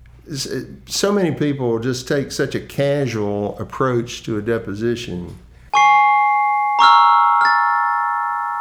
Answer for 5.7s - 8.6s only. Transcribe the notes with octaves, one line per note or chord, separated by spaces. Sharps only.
G#5 C#6 C7
A#5 C#6 E6 F6
F6 A6